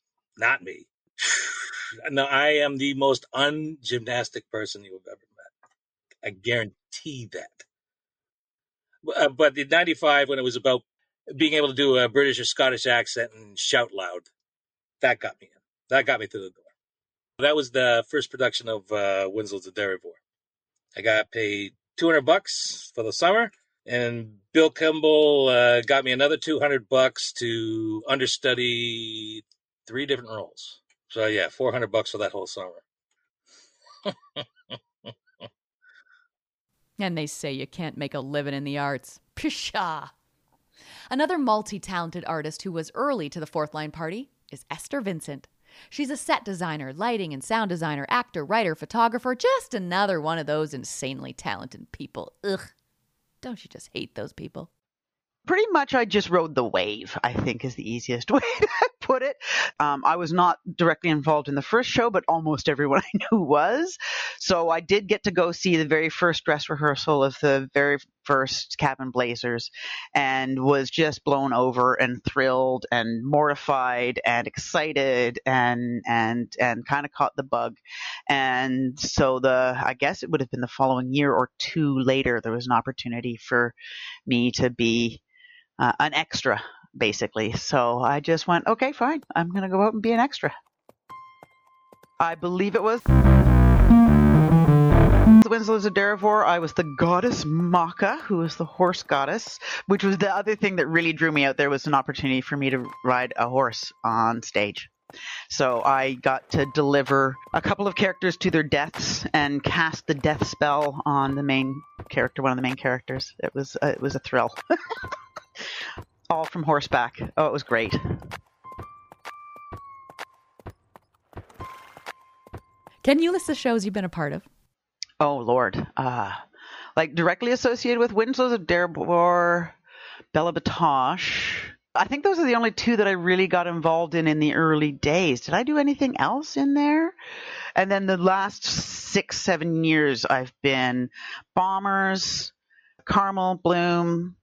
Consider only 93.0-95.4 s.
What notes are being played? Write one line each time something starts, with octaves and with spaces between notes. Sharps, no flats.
C2
C2
B1
F#1
A#3
D2
D#3
E3
D3
D1
G1
A3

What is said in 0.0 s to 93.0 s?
not me. no, I am the most ungymnastic person you have ever met. I guarantee that. Uh, but in 95, when it was about being able to do a British or Scottish accent and shout loud, that got me in. That got me through the door. That was the first production of uh, Winslow's The Derryvore. I got paid 200 bucks for the summer, and Bill Kimball uh, got me another 200 bucks to understudy three different roles. So yeah, 400 bucks for that whole summer. And they say you can't make a living in the arts. Pshaw! Another multi talented artist who was early to the fourth line party is Esther Vincent. She's a set designer, lighting and sound designer, actor, writer, photographer, just another one of those insanely talented people. Ugh. Don't you just hate those people? Pretty much, I just rode the wave, I think is the easiest way to put it. Um, I was not directly involved in the first show, but almost everyone I knew was. So I did get to go see the very first dress rehearsal of the very first Cavan Blazers and was just blown over and thrilled and mortified and excited and, and, and kind of caught the bug. And so the, I guess it would have been the following year or two later, there was an opportunity for me to be uh, an extra, basically. So I just went, okay, fine. I'm going to go out and be an extra. I believe it was